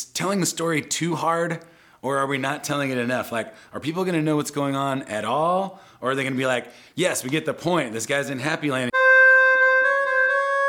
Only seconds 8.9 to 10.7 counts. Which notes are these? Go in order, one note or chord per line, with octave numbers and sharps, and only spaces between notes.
C5
C5
C#5
C5
C#5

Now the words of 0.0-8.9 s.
telling the story too hard? Or are we not telling it enough? Like, are people going to know what's going on at all? Or are they going to be like, yes, we get the point. This guy's in Happy Land.